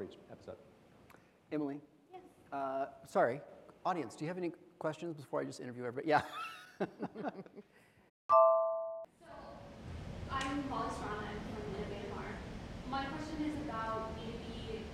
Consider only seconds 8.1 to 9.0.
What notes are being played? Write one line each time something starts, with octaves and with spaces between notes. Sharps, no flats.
E5 A5 C6 D6